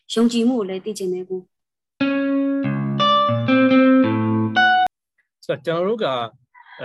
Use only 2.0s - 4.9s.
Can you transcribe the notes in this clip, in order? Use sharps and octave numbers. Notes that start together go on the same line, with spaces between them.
C#4
C#2
D5
A#2
C4
C4
A2
F#5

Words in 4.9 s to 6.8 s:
ဆိုတော့ကျွန်တော်တို့ကအာ